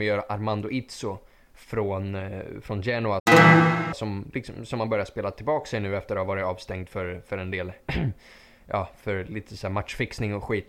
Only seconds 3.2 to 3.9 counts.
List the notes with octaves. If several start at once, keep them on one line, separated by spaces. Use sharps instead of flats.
G2 A#2 E3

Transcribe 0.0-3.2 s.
gör Armando Izzo från, eh, från Genoa